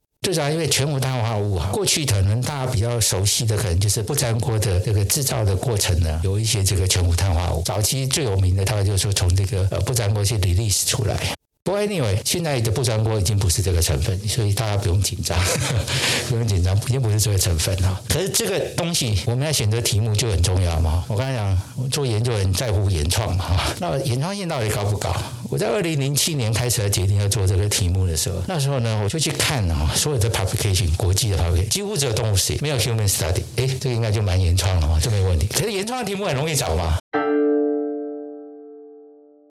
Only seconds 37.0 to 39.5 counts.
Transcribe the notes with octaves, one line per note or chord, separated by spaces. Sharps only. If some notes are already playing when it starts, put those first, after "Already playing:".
D4 A4 E5 F5 G5 B6